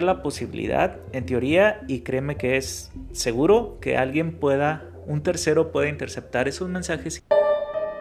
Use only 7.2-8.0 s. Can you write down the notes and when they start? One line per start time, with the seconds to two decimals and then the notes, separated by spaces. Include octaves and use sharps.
7.31 D5
7.74 D#5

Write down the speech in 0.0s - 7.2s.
la posibilidad, en teoría, y créeme que es seguro, que alguien pueda, un tercero pueda interceptar esos mensajes